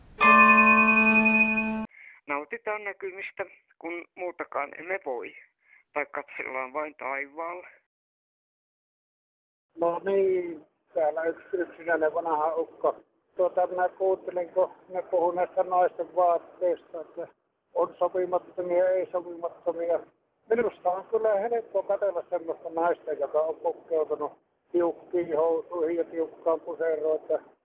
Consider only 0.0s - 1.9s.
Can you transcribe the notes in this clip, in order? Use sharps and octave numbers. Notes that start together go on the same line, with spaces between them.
A3 D5 C6 D#7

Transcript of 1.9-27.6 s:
Nautitaan näkymistä kun muutakaan emme voi. Tai katsellaan vain taivaalle. No niin, täällä yksi yksinäinen vanha ukko. Tuota, minä kuuntelin, kun ne puhuu näistä naisten vaatteista, että on sopimattomia, ei sopimattomia. Minusta on kyllä helppo katsella semmoista naista, joka on pukkeutunut tiukkiin housuihin ja tiukkaan puseroon, että,